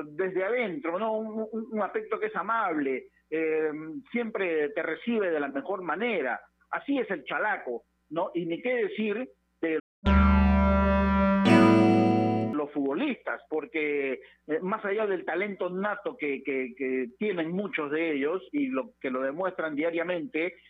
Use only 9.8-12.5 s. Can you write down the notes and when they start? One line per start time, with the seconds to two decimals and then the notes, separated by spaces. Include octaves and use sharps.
10.06 D2 G3
11.45 A2 F#3 B3 E4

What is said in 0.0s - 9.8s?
desde adentro, ¿no? Un, un, aspecto que es amable, eh, siempre te recibe de la mejor manera. Así es el chalaco, ¿no? Y ni qué decir de